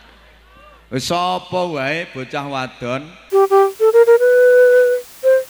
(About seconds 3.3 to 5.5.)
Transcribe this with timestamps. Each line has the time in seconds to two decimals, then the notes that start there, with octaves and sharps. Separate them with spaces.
3.32 G4
3.50 G4
3.80 A4
3.93 A#4
4.07 A#4
4.19 B4
5.24 C5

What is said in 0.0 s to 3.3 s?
Sapa wae bocah wadon